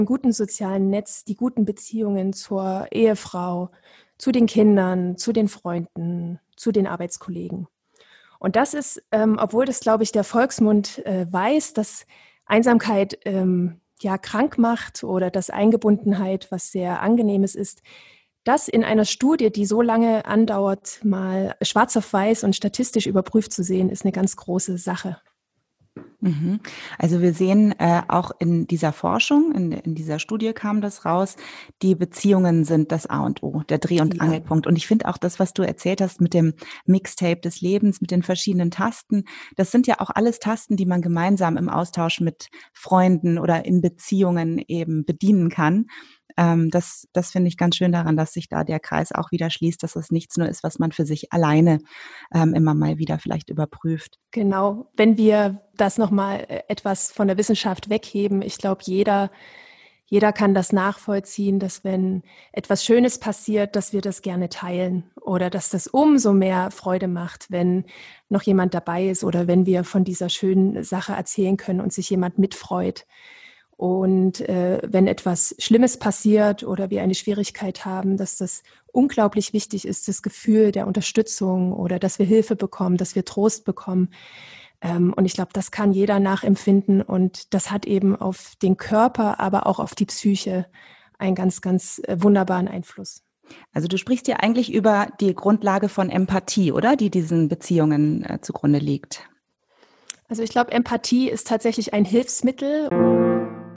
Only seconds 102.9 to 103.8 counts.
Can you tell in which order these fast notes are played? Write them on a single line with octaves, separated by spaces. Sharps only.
F3 A#3 A2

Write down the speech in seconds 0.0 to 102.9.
guten sozialen Netz, die guten Beziehungen zur Ehefrau, zu den Kindern, zu den Freunden, zu den Arbeitskollegen. Und das ist, ähm, obwohl das, glaube ich, der Volksmund äh, weiß, dass Einsamkeit ähm, ja krank macht oder dass Eingebundenheit was sehr angenehmes ist, das in einer Studie, die so lange andauert, mal schwarz auf weiß und statistisch überprüft zu sehen, ist eine ganz große Sache. Mhm. Also wir sehen äh, auch in dieser Forschung, in, in, dieser Studie kam das raus, die Beziehungen sind das A und O, der Dreh- und ja. Angelpunkt. Und ich finde auch das, was du erzählt hast mit dem Mixtape des Lebens, mit den verschiedenen Tasten, das sind ja auch alles Tasten, die man gemeinsam im Austausch mit Freunden oder in Beziehungen eben bedienen kann ähm, das, das finde ich ganz schön daran, dass sich da der Kreis auch wieder schließt, dass es nichts nur ist, was man für sich alleine ähm, immer mal wieder vielleicht überprüft. Genau. Wenn wir das nochmal äh, etwas von der Wissenschaft wegheben, ich glaube, jeder jeder kann das nachvollziehen, dass wenn etwas Schönes passiert, dass wir das gerne teilen oder dass das umso mehr Freude macht, wenn noch jemand dabei ist oder wenn wir von dieser schönen Sache erzählen können und sich jemand mitfreut. Und äh, wenn etwas Schlimmes passiert oder wir eine Schwierigkeit haben, dass das unglaublich wichtig ist, das Gefühl der Unterstützung oder dass wir Hilfe bekommen, dass wir Trost bekommen. Ähm, und ich glaube, das kann jeder nachempfinden und das hat eben auf den Körper, aber auch auf die Psyche einen ganz, ganz äh, wunderbaren Einfluss. Also du sprichst ja eigentlich über die Grundlage von Empathie, oder? Die diesen Beziehungen äh, zugrunde liegt. Also ich glaube, Empathie ist tatsächlich ein Hilfsmittel